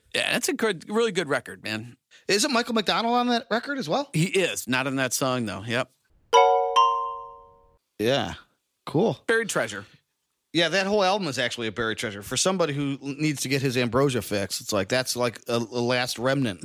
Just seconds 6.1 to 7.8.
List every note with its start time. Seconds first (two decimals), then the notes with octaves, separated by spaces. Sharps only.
6.33 A#4 C#5 F#5 A5 B5
6.76 A#5 C6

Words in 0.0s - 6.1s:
Yeah, that's a good, really good record, man. Isn't Michael McDonald on that record as well? He is not in that song though. Yep,